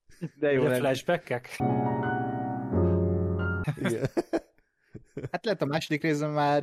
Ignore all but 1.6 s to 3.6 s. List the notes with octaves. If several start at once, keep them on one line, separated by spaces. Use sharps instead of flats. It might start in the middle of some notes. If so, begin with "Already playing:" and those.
Already playing: C2 A#2 G#3 C#4 F#5
G#5
A#5
F#6
F#2 F3 G#3
F6